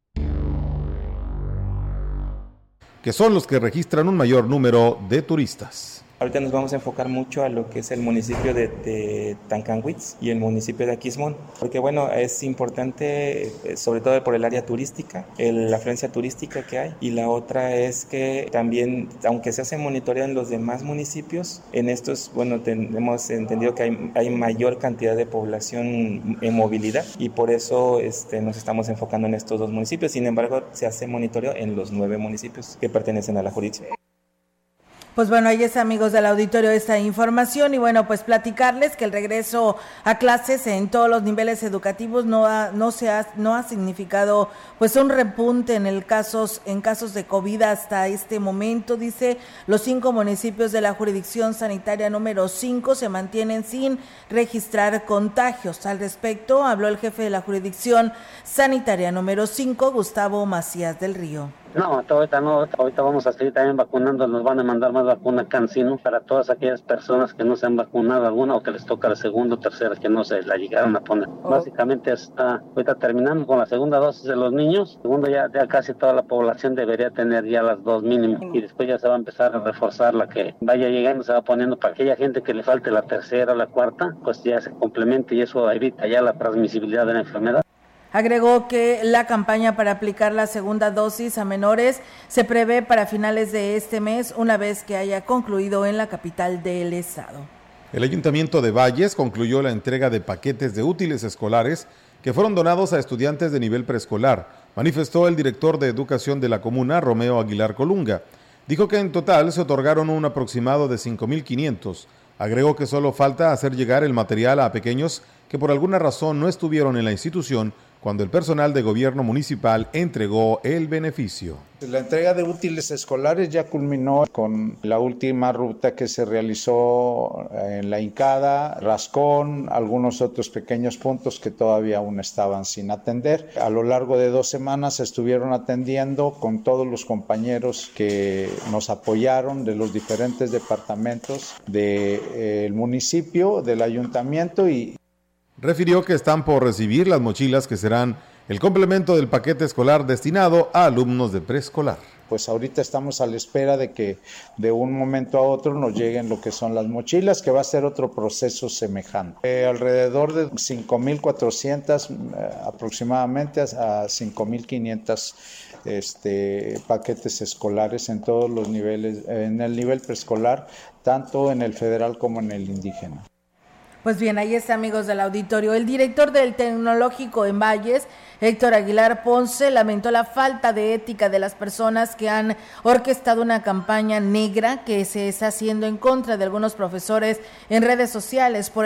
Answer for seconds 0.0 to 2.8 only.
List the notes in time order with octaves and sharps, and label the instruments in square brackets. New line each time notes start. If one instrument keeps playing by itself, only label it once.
[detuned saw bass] G1 [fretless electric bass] D2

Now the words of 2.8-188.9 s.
que son los que registran un mayor número de turistas. Ahorita nos vamos a enfocar mucho a lo que es el municipio de, de Tancanwitz y el municipio de Aquismón, porque bueno, es importante, eh, sobre todo por el área turística, la afluencia turística que hay, y la otra es que también, aunque se hace monitoreo en los demás municipios, en estos, bueno, tenemos entendido que hay, hay mayor cantidad de población en movilidad y por eso este, nos estamos enfocando en estos dos municipios. Sin embargo, se hace monitoreo en los nueve municipios que pertenecen a la jurisdicción. Pues bueno, ahí es amigos del auditorio esta información y bueno, pues platicarles que el regreso a clases en todos los niveles educativos no ha, no se ha, no ha significado pues un repunte en el casos en casos de COVID hasta este momento, dice, los cinco municipios de la jurisdicción sanitaria número 5 se mantienen sin registrar contagios. Al respecto, habló el jefe de la jurisdicción sanitaria número 5, Gustavo Macías del Río. No, ahorita no, ahorita vamos a seguir también vacunando, nos van a mandar más vacuna Cancino para todas aquellas personas que no se han vacunado alguna o que les toca la segunda o tercera que no se la llegaron a poner. Básicamente está ahorita terminando con la segunda dosis de los niños, segundo ya, ya casi toda la población debería tener ya las dos mínimo y después ya se va a empezar a reforzar la que vaya llegando, se va poniendo para aquella gente que le falte la tercera o la cuarta, pues ya se complemente y eso evita ya la transmisibilidad de la enfermedad. Agregó que la campaña para aplicar la segunda dosis a menores se prevé para finales de este mes, una vez que haya concluido en la capital del estado. El Ayuntamiento de Valles concluyó la entrega de paquetes de útiles escolares que fueron donados a estudiantes de nivel preescolar, manifestó el director de Educación de la comuna, Romeo Aguilar Colunga. Dijo que en total se otorgaron un aproximado de 5.500. Agregó que solo falta hacer llegar el material a pequeños que por alguna razón no estuvieron en la institución cuando el personal de gobierno municipal entregó el beneficio. La entrega de útiles escolares ya culminó con la última ruta que se realizó en la Incada, Rascón, algunos otros pequeños puntos que todavía aún estaban sin atender. A lo largo de dos semanas estuvieron atendiendo con todos los compañeros que nos apoyaron de los diferentes departamentos del de, eh, municipio, del ayuntamiento y refirió que están por recibir las mochilas que serán el complemento del paquete escolar destinado a alumnos de preescolar. Pues ahorita estamos a la espera de que de un momento a otro nos lleguen lo que son las mochilas, que va a ser otro proceso semejante. Eh, alrededor de 5.400 eh, aproximadamente a 5.500 este, paquetes escolares en todos los niveles, en el nivel preescolar, tanto en el federal como en el indígena. Pues bien, ahí está, amigos del auditorio. El director del Tecnológico en Valles, Héctor Aguilar Ponce, lamentó la falta de ética de las personas que han orquestado una campaña negra que se está haciendo en contra de algunos profesores en redes sociales por